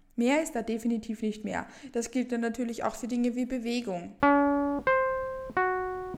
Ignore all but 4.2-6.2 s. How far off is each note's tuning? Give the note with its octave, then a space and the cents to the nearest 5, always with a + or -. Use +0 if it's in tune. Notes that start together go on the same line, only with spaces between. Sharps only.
C#4 +45
C5 +5
F#4 -5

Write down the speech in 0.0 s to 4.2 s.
Mehr ist da definitiv nicht mehr. Das gilt dann natürlich auch für Dinge wie Bewegung.